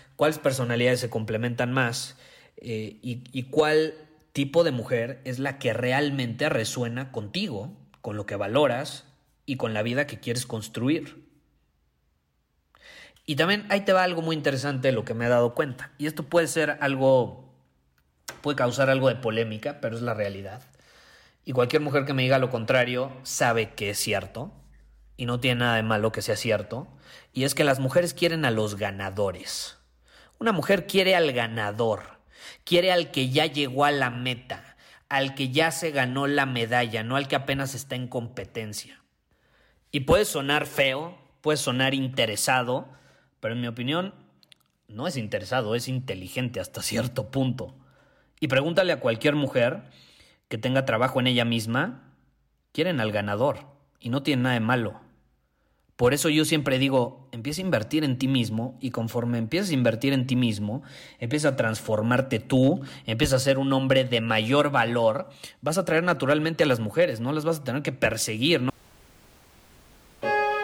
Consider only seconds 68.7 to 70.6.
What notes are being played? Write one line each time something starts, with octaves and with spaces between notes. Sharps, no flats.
G#4 C#5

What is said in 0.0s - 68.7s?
cuáles personalidades se complementan más eh, y, cuál tipo de mujer es la que realmente resuena contigo, con lo que valoras y con la vida que quieres construir. Y también ahí te va algo muy interesante de lo que me he dado cuenta. Y esto puede ser algo, puede causar algo de polémica, pero es la realidad. Y cualquier mujer que me diga lo contrario sabe que es cierto. Y no tiene nada de malo que sea cierto. Y es que las mujeres quieren a los ganadores. Una mujer quiere al ganador. Quiere al que ya llegó a la meta. Al que ya se ganó la medalla, no al que apenas está en competencia. Y puede sonar feo, puede sonar interesado, pero en mi opinión, no es interesado, es inteligente hasta cierto punto. Y pregúntale a cualquier mujer que tenga trabajo en ella misma, quieren al ganador y no tiene nada de malo. Por eso yo siempre digo, empieza a invertir en ti mismo y conforme empiezas a invertir en ti mismo, empieza a transformarte tú, empieza a ser un hombre de mayor valor, vas a traer naturalmente a las mujeres, no las vas a tener que perseguir, no